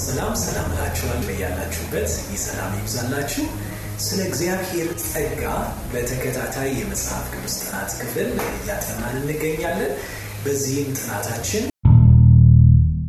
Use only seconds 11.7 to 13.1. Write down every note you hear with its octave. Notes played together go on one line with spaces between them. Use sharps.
D#1